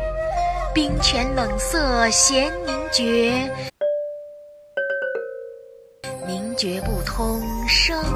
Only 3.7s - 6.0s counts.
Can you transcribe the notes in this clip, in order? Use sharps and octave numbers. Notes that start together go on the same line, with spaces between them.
D5
C#5
C#5
C5
A#4